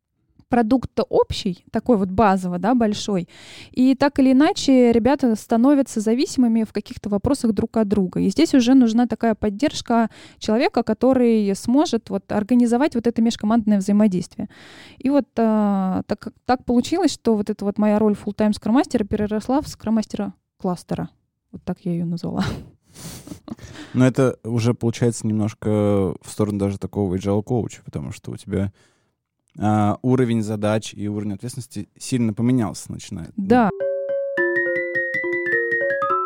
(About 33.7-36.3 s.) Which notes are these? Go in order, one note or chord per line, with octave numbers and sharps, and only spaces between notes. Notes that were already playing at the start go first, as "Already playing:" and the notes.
Already playing: G4
C#5
C#5
F4 A6
A#6
C5
B6
C5 A#6
B6
F4
B6
A6
A#4 A#6
A#6
C#5
G#6
D#6
F#4 E6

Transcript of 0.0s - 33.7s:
продукт общий, такой вот базовый, да, большой. И так или иначе ребята становятся зависимыми в каких-то вопросах друг от друга. И здесь уже нужна такая поддержка человека, который сможет вот организовать вот это межкомандное взаимодействие. И вот а, так, так получилось, что вот эта вот моя роль full-time скромастера переросла в скромастера кластера. Вот так я ее назвала. Но это уже получается немножко в сторону даже такого agile коуча, потому что у тебя Uh, уровень задач и уровень ответственности сильно поменялся, начиная да.